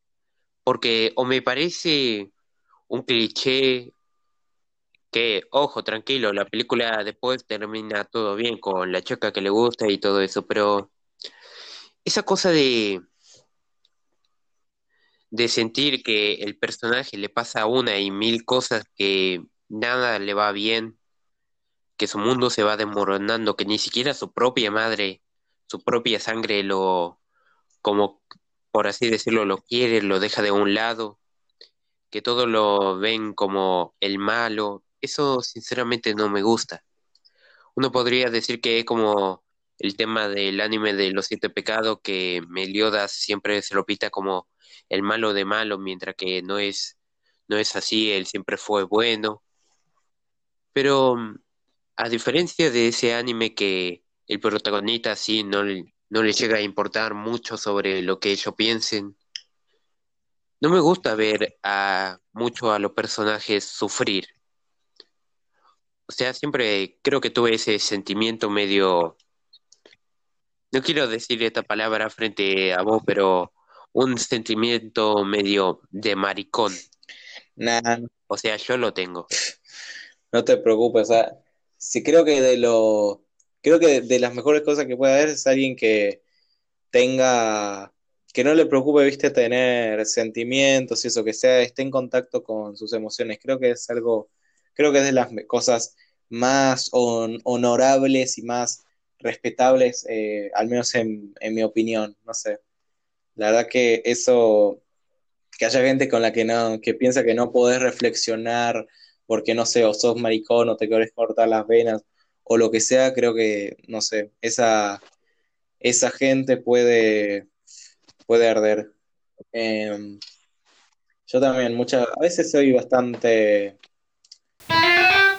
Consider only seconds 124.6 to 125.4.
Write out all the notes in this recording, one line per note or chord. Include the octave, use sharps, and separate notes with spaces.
E4
F4
F#4
G4